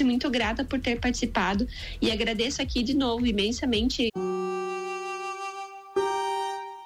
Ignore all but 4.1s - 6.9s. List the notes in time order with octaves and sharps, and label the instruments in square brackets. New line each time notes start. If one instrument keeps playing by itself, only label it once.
[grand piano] F#3 [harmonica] G4
[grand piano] G4 [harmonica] G5 A#5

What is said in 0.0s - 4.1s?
muito grata por ter participado. E agradeço aqui de novo imensamente.